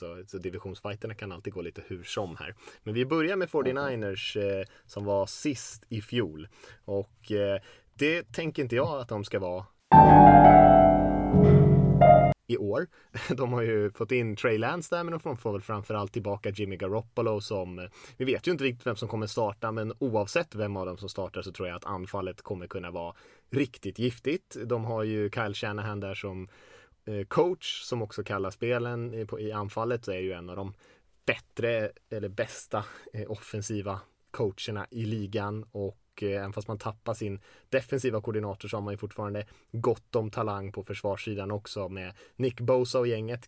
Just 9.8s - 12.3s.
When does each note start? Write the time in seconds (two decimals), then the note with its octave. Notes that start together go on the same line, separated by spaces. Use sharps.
9.92 G#1 G2 D3 G5 A5
10.09 F#5 G#5
10.26 F5 G5
10.44 E5 F#5
10.61 E5
11.31 G#1 F#2 C#3
12.01 D#5 F5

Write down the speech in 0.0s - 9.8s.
Så, så divisionsfighterna kan alltid gå lite hur som här. Men vi börjar med 49ers eh, som var sist i fjol och eh, det tänker inte jag att de ska vara